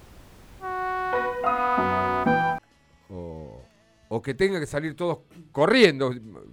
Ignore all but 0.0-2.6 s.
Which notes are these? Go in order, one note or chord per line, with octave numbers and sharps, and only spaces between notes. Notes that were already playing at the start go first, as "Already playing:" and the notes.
F#4
B4 A#6
B3 F5 B5 D#6
F#2
E3 G5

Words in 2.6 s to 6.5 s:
o, que tenga que salir todos corriendo,